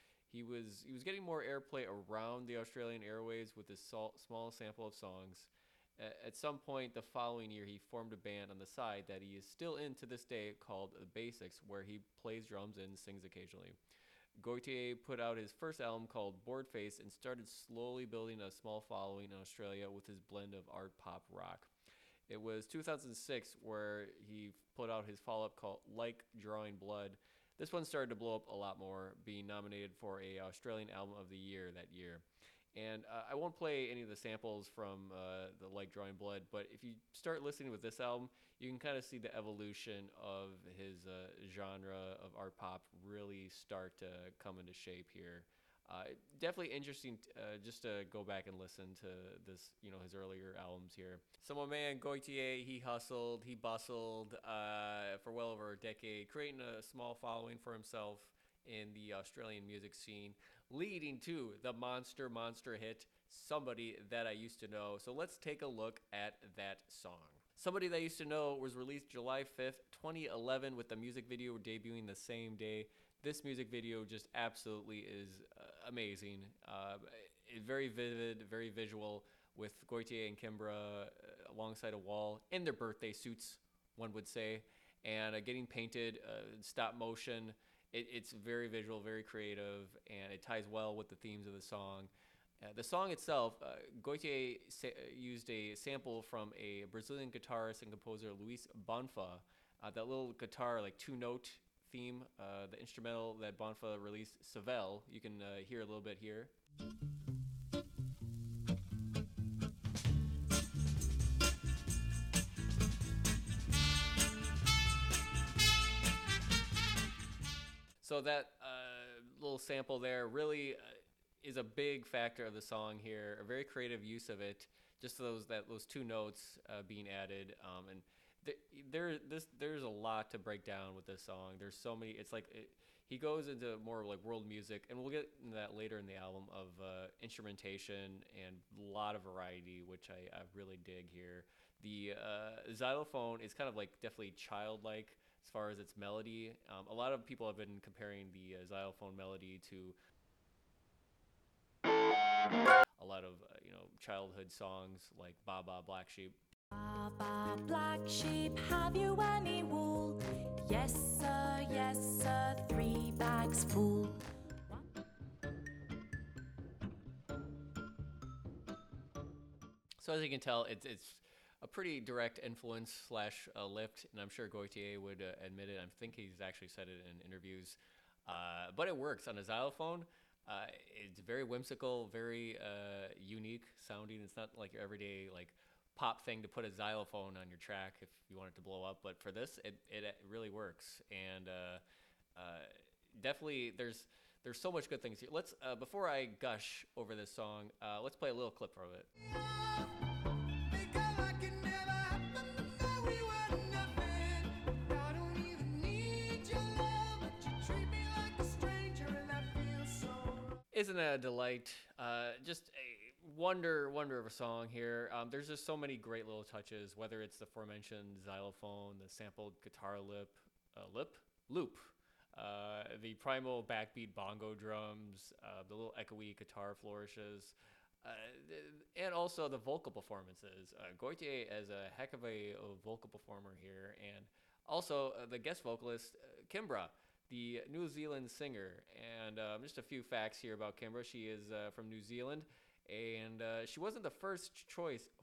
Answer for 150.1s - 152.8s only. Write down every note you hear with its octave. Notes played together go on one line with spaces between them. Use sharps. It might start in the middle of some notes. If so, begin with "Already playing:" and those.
E3 A4
G#2 F#5
E2 A#3
G4 C5 C#5 F5 F#5